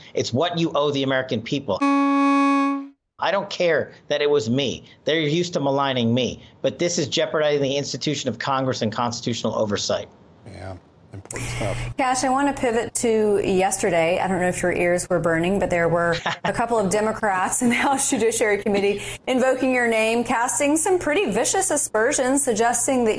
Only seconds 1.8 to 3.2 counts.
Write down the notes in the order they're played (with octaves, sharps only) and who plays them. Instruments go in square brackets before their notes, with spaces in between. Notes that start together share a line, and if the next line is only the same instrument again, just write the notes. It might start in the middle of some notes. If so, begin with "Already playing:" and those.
[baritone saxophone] C#4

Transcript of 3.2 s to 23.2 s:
I don't care that it was me. They're used to maligning me. But this is jeopardizing the institution of Congress and constitutional constitutional oversight. Yeah. Important stuff. Kash, I want to pivot to yesterday. I don't know if your ears were burning, but there were a couple of Democrats in the House Judiciary Committee invoking your name, casting some pretty vicious aspersions, suggesting that